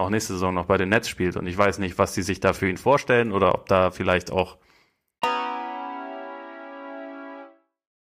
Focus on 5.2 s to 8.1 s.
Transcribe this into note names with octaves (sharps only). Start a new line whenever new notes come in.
B3 C#4 E4 G4 A#5